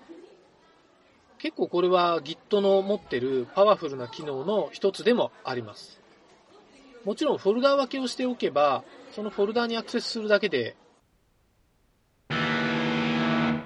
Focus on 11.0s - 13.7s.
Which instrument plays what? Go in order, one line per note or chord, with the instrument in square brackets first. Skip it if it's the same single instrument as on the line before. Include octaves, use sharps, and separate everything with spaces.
[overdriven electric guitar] D#2 E3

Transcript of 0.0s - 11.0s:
結構これは Git の持ってるパワフルな機能の一つでもあります。もちろんフォルダ分けをしておけば、そのフォルダにアクセスするだけで